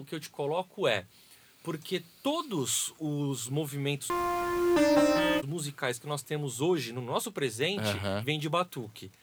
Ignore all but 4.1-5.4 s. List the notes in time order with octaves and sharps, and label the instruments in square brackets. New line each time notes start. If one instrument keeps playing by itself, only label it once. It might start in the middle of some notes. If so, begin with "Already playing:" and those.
Already playing: [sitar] A#3 [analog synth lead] F4
[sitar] D4 [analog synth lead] D#4
[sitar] C4
F3